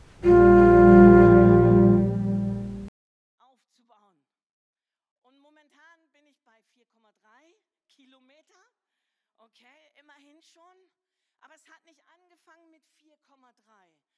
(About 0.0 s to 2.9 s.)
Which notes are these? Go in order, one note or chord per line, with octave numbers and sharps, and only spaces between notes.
A#1 G3 F4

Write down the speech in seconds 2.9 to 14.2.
aufzubauen. Und momentan bin ich bei 4,3 Kilometer. Okay, immerhin schon. Aber es hat nicht angefangen mit 4,3.